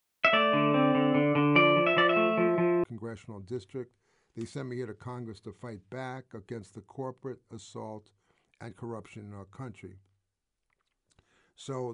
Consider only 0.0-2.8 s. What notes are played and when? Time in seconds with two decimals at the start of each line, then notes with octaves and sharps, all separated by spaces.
0.25 E5
0.33 A3 D5
0.53 D3
0.74 C4
0.95 D3
1.15 D3
1.35 D3
1.56 F3 D5
1.76 F3
1.87 E5
1.97 F3 D5
2.09 E5
2.16 A3
2.37 F3
2.58 F3